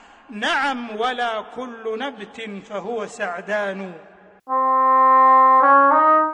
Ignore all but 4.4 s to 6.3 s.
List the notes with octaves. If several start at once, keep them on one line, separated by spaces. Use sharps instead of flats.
C4
C#4
D#4